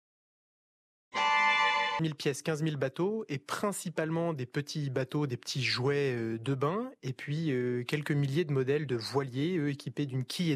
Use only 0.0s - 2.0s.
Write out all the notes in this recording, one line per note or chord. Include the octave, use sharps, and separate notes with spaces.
B4 D5 A5 C6